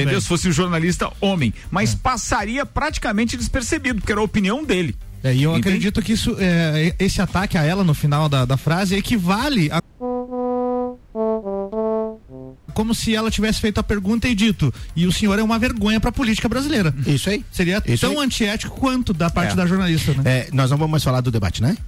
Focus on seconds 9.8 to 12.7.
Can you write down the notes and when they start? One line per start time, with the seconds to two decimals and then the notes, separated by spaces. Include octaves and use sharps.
10.01 B3
10.30 B3
11.15 A3
11.44 G3
11.73 A3
12.29 C3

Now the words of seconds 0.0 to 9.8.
Também. Se fosse um jornalista homem. Mas é. passaria praticamente despercebido, porque era a opinião dele. É, e eu Entendi. acredito que isso, é, esse ataque a ela no final da, da frase equivale a